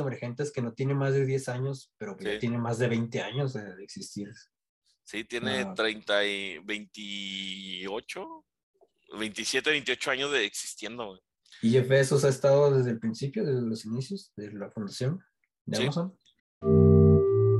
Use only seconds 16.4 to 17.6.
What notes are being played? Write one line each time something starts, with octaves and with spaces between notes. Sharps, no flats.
F#2 D#3 A3 G4
A2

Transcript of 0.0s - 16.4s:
emergentes que no tiene más de 10 años, pero que Sí. ya tiene más de 20 años de, de existir. Sí, tiene Ah. 30 y 28, 27, 28 años de existiendo, güey. Y Jeff Bezos ha estado desde el principio, desde los inicios de la fundación de Sí. Amazon.